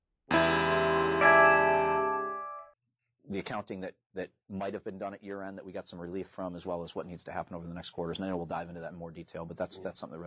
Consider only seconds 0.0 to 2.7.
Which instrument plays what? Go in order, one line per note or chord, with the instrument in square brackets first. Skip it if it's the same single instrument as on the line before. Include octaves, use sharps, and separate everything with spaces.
[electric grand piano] E2 E4 [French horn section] G#2 C#3 G4
[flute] C6
[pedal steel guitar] D5 E5 G#5 [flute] A5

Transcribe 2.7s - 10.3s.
the accounting that, that might have been done at year end that we got some relief from, as well as what needs to happen over the next quarters. And I know we'll dive into that in more detail, but that's that's something that